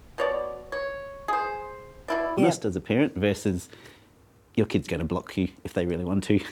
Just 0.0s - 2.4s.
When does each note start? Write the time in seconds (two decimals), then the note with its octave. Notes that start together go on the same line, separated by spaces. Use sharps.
0.18 B2 C#5 D5
0.72 C#5
1.28 G#4 C5
2.08 B2 E4 D5